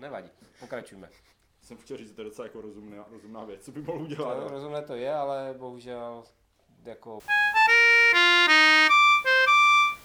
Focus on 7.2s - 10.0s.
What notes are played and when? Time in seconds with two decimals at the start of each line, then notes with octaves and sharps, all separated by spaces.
7.29 G#5
7.54 A5
7.68 A#4
8.13 F4
8.48 D#4
8.89 D6
9.26 C5
9.47 D6